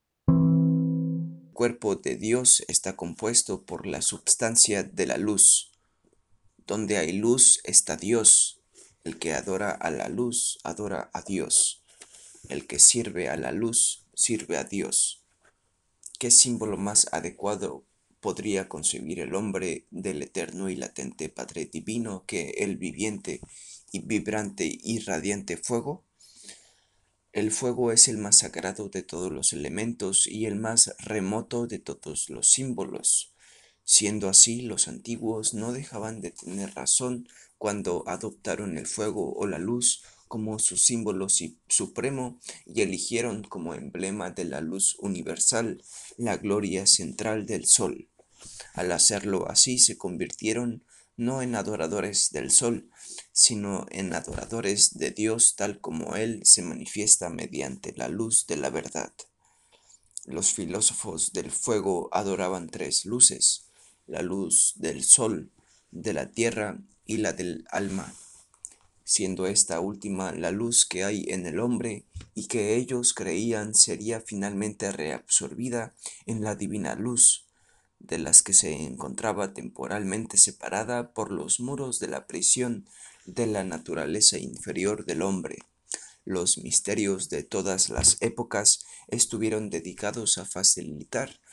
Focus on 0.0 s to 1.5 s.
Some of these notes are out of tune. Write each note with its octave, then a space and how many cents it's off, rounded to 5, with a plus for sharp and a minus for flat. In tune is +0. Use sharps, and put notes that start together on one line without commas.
E3 -15 C4 +10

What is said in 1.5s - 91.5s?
cuerpo de Dios está compuesto por la substancia de la luz. Donde hay luz está Dios. El que adora a la luz adora a Dios. El que sirve a la luz sirve a Dios. ¿Qué símbolo más adecuado podría concebir el hombre del eterno y latente Padre Divino que el viviente y vibrante y radiante fuego? El fuego es el más sagrado de todos los elementos y el más remoto de todos los símbolos. Siendo así, los antiguos no dejaban de tener razón cuando adoptaron el fuego o la luz como su símbolo supremo y eligieron como emblema de la luz universal la gloria central del sol. Al hacerlo así se convirtieron no en adoradores del sol, sino en adoradores de Dios tal como Él se manifiesta mediante la luz de la verdad. Los filósofos del fuego adoraban tres luces, la luz del sol, de la tierra y la del alma, siendo esta última la luz que hay en el hombre y que ellos creían sería finalmente reabsorbida en la divina luz, de las que se encontraba temporalmente separada por los muros de la prisión de la naturaleza inferior del hombre. Los misterios de todas las épocas estuvieron dedicados a facilitar